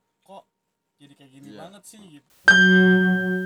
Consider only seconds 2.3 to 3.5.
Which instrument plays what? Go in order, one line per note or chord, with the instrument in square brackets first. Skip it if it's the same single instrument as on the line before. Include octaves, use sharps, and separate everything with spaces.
[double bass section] F#3 [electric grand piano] G6